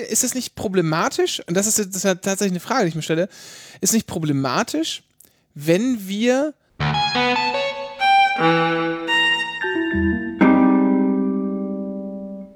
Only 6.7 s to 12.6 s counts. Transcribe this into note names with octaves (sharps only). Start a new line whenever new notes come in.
D2
G#5
B3
A5
C#5
G5
E3
A#5
F#4 A5 G6 A6
E4
E2 G3 E4 A6
A#3
G3 G#3 C4 D#4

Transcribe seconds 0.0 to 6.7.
ist das nicht problematisch? Und das ist, das ist ja tatsächlich eine Frage, die ich mir stelle. Ist nicht problematisch, wenn wir